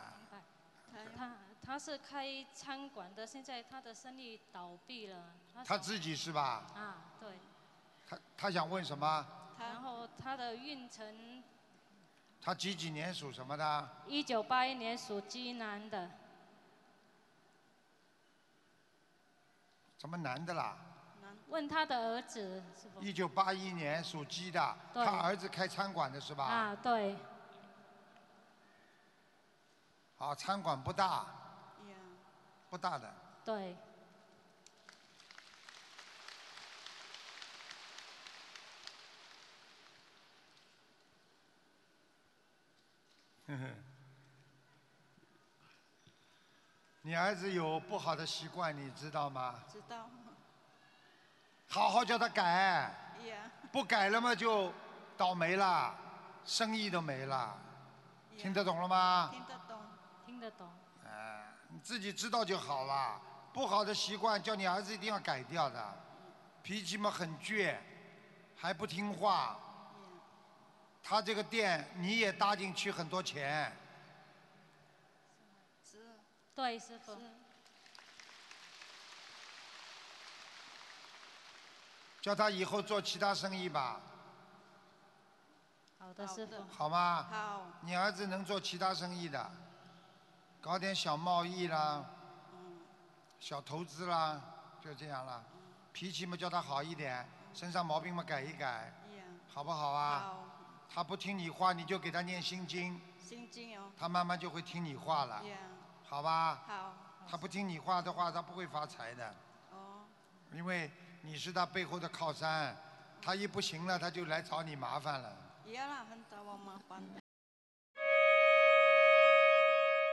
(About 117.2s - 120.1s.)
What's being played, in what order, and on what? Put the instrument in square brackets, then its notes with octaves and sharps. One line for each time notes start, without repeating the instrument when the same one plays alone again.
[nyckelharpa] C#5 D#5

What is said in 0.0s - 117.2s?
啊，他他是开餐馆的，现在他的生意倒闭了。他想自己是吧？啊，对。他他想问什么？然后他的运程，他几几年属什么的？一九八一年属鸡男的，什么男的啦？问他的儿子是否？一九八一年属鸡的，对他儿子开餐馆的是吧？啊，对。好，餐馆不大，不大的。对。呵呵，你儿子有不好的习惯，你知道吗？知道。好好叫他改，呀。不改了嘛就倒霉了，生意都没了。听得懂了吗？听得懂。听得懂。哎，你自己知道就好了。不好的习惯叫你儿子一定要改掉的，脾气嘛很倔，还不听话。他这个店你也搭进去很多钱，是。对，师傅。叫他以后做其他生意吧，好的，师傅。好吗？好。你儿子能做其他生意的，搞点小贸易啦，小投资啦，就这样了。脾气嘛叫他好一点，身上毛病嘛改一改，好不好啊？好。他不听你话，你就给他念心经，心经哦。他慢慢就会听你话了，呀。好吧？好。他不听你话的话，他不会发财的，哦。因为你是他背后的靠山，他一不行了，他就来找你麻烦了，呀啦，很找我麻烦的。